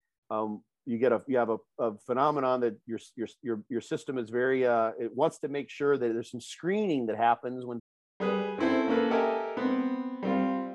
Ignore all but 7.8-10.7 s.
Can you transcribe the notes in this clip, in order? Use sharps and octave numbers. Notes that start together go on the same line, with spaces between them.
G3 G#4 B4
C4 C#4 E4 A4 C5
A#3 C#4 A4 B4
G4 A4 A#4 D#5 E5 G#5
B3 C4
G3 C4 F4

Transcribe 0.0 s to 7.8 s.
um, you get a you have a, a, phenomenon that your your your your system is very uh, it wants to make sure that there's some screening that happens when